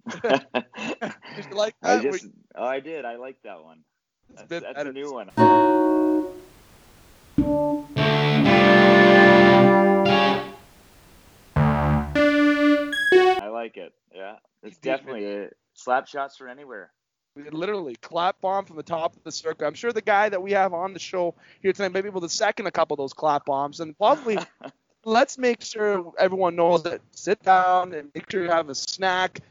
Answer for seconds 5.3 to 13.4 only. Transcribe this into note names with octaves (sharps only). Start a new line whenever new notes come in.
D#4 E4 F#4 C#5 D#5
D4
D2 A3
C3 G3 A3 D4 F4
G#4 F5
D2
D4
G#6
F#4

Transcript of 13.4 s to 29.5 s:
I like it. Yeah, it's definitely a slap shots for anywhere. We literally clap bomb from the top of the circle. I'm sure the guy that we have on the show here tonight may be able to second a couple of those clap bombs. And probably let's make sure everyone knows that sit down and make sure you have a snack.